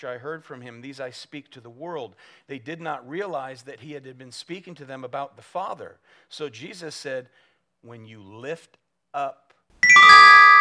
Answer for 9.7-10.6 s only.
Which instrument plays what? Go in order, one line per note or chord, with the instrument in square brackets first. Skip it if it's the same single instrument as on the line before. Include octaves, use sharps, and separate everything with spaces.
[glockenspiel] B6
D7
D6
D#6
G#6